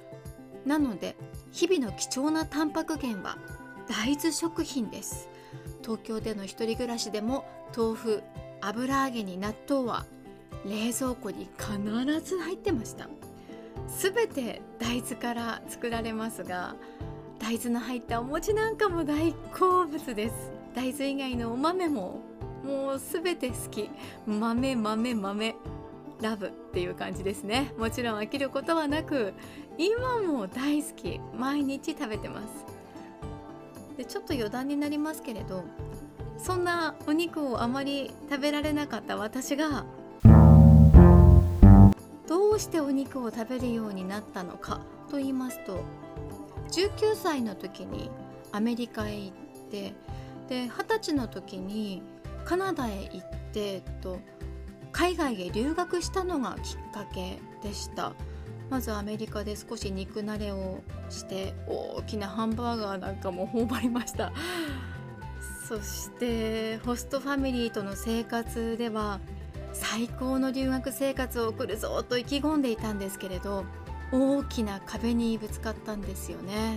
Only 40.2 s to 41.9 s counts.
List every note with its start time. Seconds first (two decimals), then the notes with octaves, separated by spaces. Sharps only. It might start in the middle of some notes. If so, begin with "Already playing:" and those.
40.25 D#2 A2
40.94 C2 F2 F3
41.62 G#1 G2